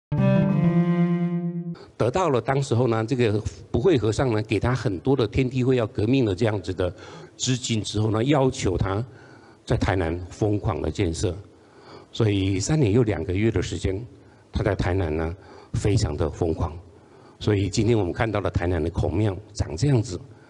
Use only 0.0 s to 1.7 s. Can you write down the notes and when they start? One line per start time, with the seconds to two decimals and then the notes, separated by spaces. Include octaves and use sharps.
0.12 D3
0.18 C3 G3
0.36 E3
0.42 D3
0.54 F3
0.64 E3